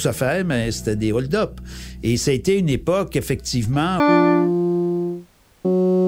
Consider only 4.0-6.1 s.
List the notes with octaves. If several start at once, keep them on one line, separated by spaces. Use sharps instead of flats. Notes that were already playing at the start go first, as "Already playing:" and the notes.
Already playing: D4
F3
F#3